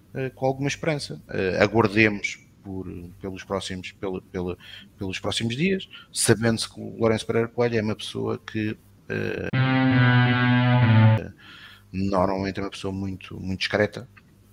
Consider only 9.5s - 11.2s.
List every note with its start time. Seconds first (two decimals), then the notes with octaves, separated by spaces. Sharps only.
9.54 C3
9.91 B2
10.27 B2
10.82 A2